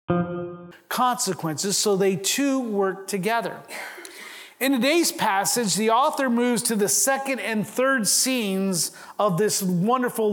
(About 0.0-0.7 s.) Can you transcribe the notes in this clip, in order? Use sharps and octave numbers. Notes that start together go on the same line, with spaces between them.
F3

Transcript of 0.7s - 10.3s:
consequences, so they too work together. In today's passage, the author moves to the second and third scenes of this wonderful